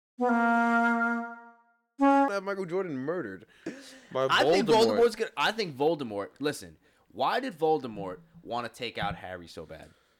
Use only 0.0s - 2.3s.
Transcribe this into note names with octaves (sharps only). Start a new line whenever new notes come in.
B3
A#3
C#4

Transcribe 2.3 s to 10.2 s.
to have Michael Jordan murdered by I think Voldemort? Voldemort's gonna. I think Voldemort. Listen, why did Voldemort want to take out Harry so bad?